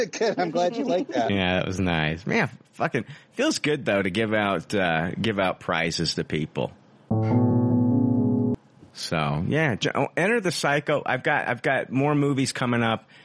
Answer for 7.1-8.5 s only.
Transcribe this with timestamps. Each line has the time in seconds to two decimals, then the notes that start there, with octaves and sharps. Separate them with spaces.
7.11 A2
7.31 B2
7.50 A2
7.71 B2
7.90 C#3
8.17 G#3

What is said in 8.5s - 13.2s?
So yeah, oh, enter the psycho. I've got I've got more movies coming up